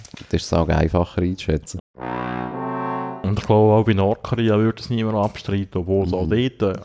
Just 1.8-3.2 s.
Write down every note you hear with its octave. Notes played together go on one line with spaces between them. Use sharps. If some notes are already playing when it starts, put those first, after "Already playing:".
B1
C3 F#3 A3 C4